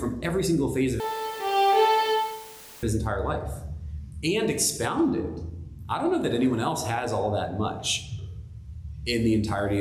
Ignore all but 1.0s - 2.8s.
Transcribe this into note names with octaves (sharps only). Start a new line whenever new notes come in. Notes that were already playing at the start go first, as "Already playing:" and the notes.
Already playing: A4
G4
A4